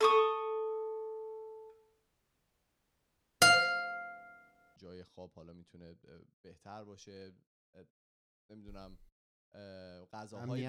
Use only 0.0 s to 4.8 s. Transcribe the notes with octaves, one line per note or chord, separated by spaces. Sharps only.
A4 C#6 D#6
F5